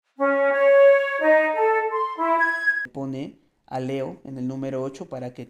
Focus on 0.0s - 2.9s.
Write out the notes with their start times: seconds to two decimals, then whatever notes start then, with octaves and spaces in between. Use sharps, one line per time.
0.17 C#4
0.53 C#5
1.21 D#4
1.55 A4
1.92 C6
2.17 E4
2.38 G#6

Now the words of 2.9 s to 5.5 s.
pone a Leo en el número 8 para que